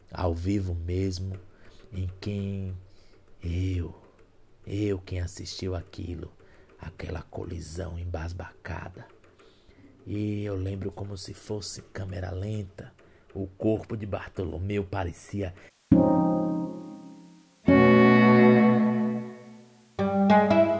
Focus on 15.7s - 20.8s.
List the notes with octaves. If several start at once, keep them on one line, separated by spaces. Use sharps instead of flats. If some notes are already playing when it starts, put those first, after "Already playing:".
F3 G#3 C4 C#4 D#4
B2 A3 C#4 F#4
G3
G#3
E4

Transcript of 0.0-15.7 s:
ao vivo mesmo, em quem eu, eu quem assistiu aquilo, aquela colisão embasbacada. E eu lembro como se fosse câmera lenta, o corpo de Bartolomeu parecia